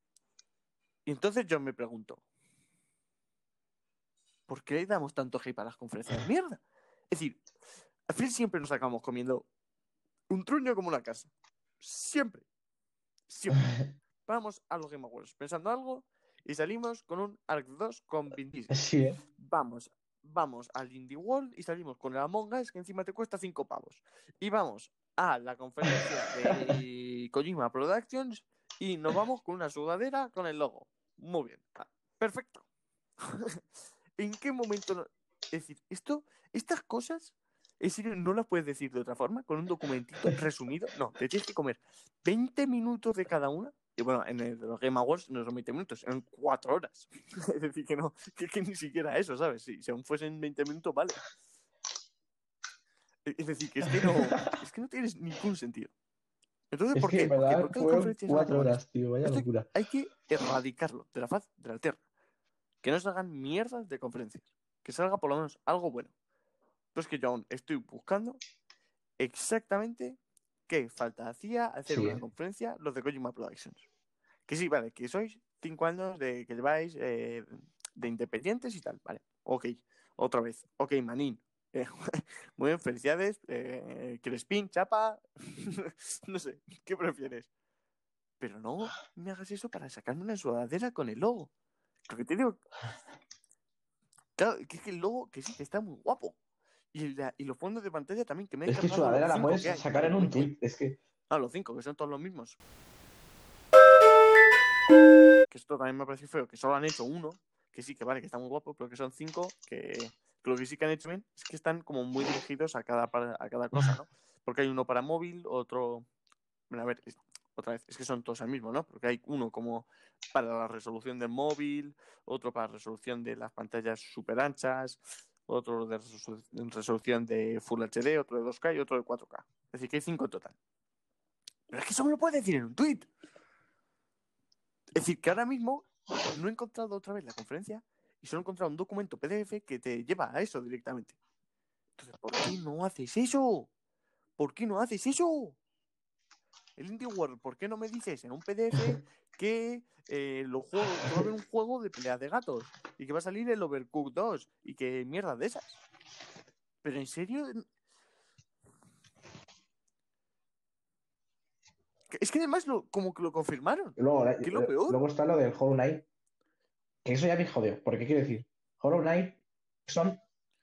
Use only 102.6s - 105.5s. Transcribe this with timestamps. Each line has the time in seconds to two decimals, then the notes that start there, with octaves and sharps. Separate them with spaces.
103.73 C5 D#5 E6
104.01 A4
104.35 A6 B6
104.51 B5
104.89 D#4 C5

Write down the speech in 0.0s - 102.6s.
Y entonces yo me pregunto, ¿por qué le damos tanto hate a las conferencias de mierda? Es decir, al final siempre nos acabamos comiendo un truño como una casa. Siempre. Siempre. Vamos a los Game Awards pensando algo y salimos con un Arc 2 con Vin Diesel. Sí, ¿eh? Vamos, vamos al Indie World y salimos con el Among Us que encima te cuesta 5 pavos. Y vamos a la conferencia de Kojima Productions y nos vamos con una sudadera con el logo. Muy bien. Ah, Perfecto. ¿En qué momento? no- Es decir, esto, estas cosas, en serio, no las puedes decir de otra forma, con un documentito resumido. No, te tienes que comer 20 minutos de cada una. Y bueno, en el los Game Awards no son 20 minutos, eran 4 horas. es decir, que no, que, que ni siquiera eso, ¿sabes? Si, si aún fuesen 20 minutos, vale. Es decir, que es que no, es que no tienes ningún sentido. Entonces, Es ¿por que qué? en ¿Por qué? ¿Por qué van a cuatro horas, tío, vaya Esto locura. hay que erradicarlo de la faz de la tierra. Que no salgan mierdas de conferencias. Que salga por lo menos algo bueno. Pues que yo aún estoy buscando exactamente qué falta hacía hacer Sí. una conferencia los de Kojima Productions. Que sí, vale, que sois cinco años de que lleváis eh, de independientes y tal, vale. Ok, otra vez. Ok, manín. Eh, muy bien, felicidades. Eh, Crespín, chapa. no sé, ¿qué prefieres? Pero no me hagas eso para sacarme una sudadera con el logo. Lo que te digo. Claro, que es que el logo, que sí, que está muy guapo. Y, la- y los fondos de pantalla también, que me Es que sudadera la puedes sacar en un tweet. Es que Ah, los cinco, que son todos los mismos.